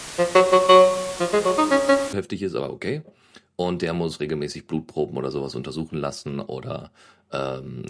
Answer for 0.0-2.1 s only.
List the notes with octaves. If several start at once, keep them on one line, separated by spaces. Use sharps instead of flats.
F3
F#3
F#3
F#3
F3
G#3
F#3
D#4
C#4
C#4